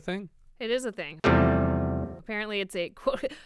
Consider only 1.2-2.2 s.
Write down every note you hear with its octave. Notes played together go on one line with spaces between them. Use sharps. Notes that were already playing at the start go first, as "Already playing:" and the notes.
E2 C3 F3 G3 A3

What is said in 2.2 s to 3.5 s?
Apparently, it's a quote,